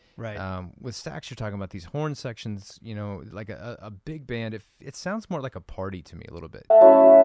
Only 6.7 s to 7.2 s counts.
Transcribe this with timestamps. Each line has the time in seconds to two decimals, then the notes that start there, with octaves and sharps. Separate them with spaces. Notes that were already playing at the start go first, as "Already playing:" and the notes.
Already playing: A3 E5 F#5 A5
6.81 F#3 C#4 E4